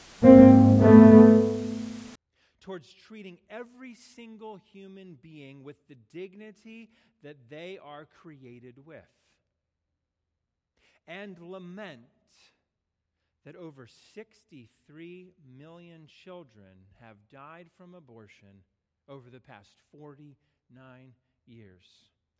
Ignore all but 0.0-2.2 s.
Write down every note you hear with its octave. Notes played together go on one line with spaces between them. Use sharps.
G#2 A#3 C4
A3 B3